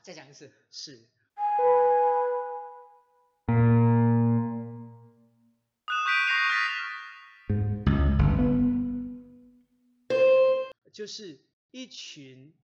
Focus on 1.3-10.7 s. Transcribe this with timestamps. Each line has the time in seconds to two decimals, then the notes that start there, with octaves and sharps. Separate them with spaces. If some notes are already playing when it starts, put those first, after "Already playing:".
1.38 G#5
1.58 B4
3.48 A#2
5.88 D#6 F#6 E7
6.06 C#6 G6 B6 D7 D#7
6.27 C#6 A#6 C7 F7
6.50 F6 A6 B6
7.50 G#2
7.86 C#2
8.19 G1
8.39 B3
10.10 C5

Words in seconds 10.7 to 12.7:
就是一群